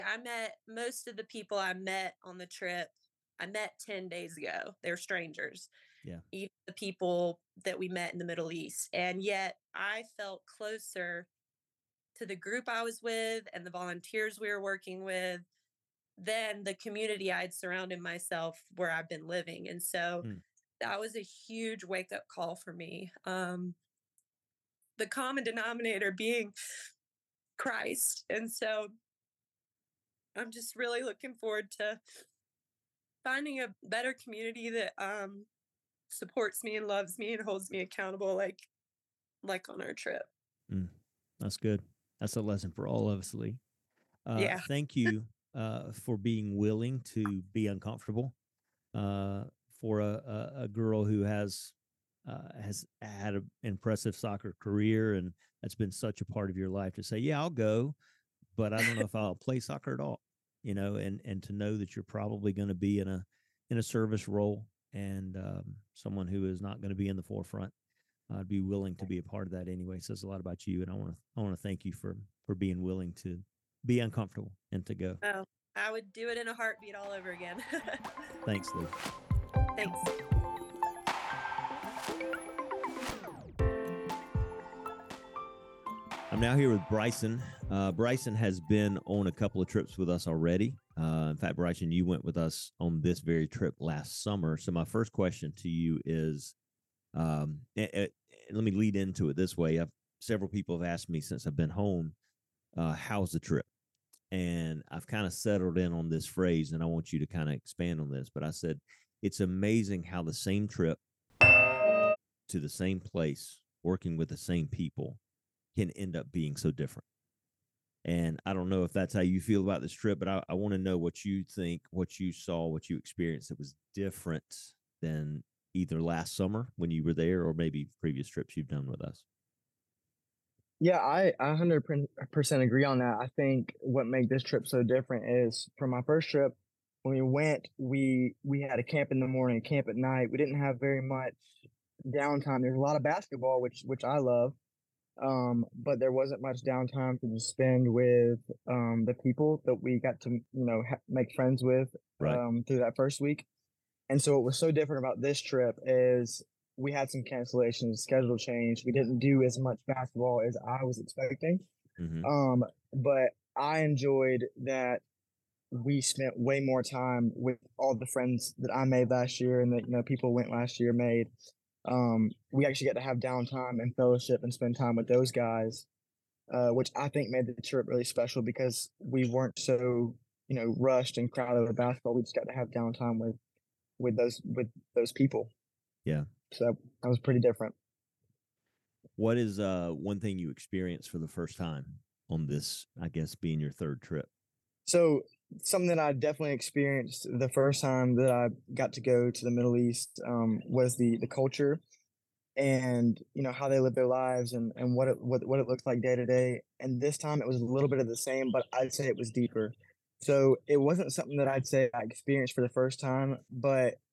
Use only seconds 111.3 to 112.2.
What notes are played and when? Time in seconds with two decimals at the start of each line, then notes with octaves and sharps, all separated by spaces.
111.41 C3 D#5 E7
111.83 A2 G3 D#5